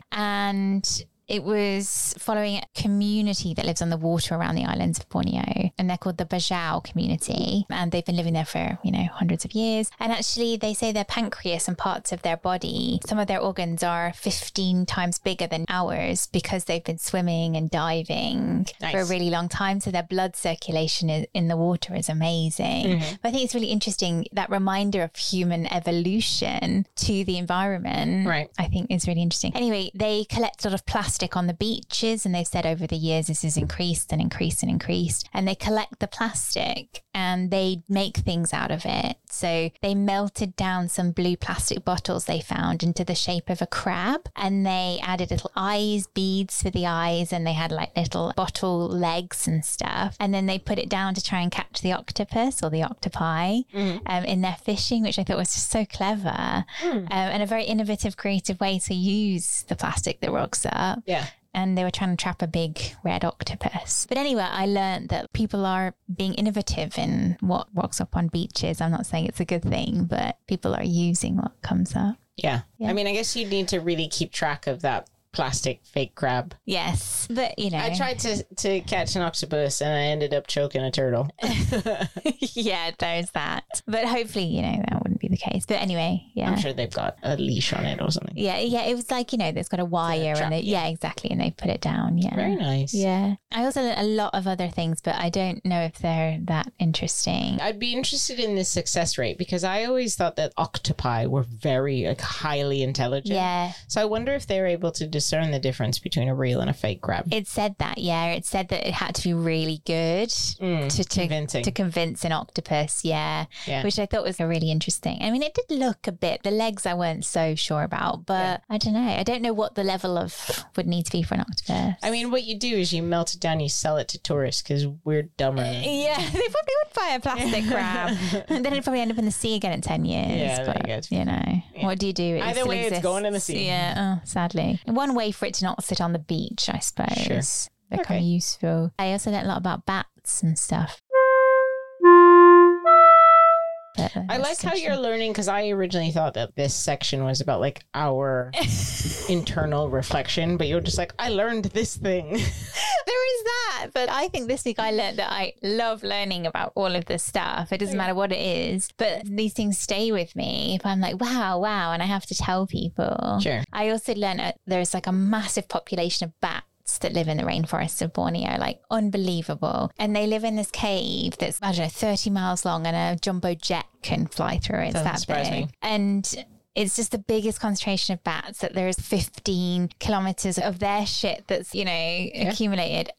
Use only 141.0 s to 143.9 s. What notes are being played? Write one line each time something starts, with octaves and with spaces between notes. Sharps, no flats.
C5
F4
E5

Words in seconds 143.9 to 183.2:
I like how you're learning because I originally thought that this section was about like our internal reflection, but you're just like, I learned this thing. There is that, but I think this week I learned that I love learning about all of this stuff. It doesn't matter what it is, but these things stay with me. If I'm like, wow, wow, and I have to tell people. Sure. I also learned that there's like a massive population of bats that live in the rainforests of Borneo, like unbelievable. And they live in this cave that's, I don't know, 30 miles long and a jumbo jet can fly through it. It's Doesn't that big. me. And it's just the biggest concentration of bats that there's 15 kilometers of their shit that's, you know, accumulated.